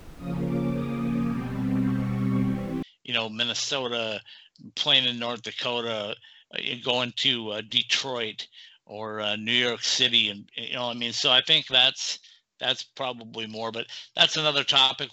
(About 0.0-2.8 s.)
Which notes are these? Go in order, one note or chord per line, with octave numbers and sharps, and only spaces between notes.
C#3 F3 A#3 C#4 D#6
D6
D#6
D6
B2 G3 C4
C#6
E3 G3 C4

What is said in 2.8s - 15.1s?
you know Minnesota, playing in North Dakota, going to uh, Detroit or uh, New York City, and you know I mean. So I think that's that's probably more, but that's another topic.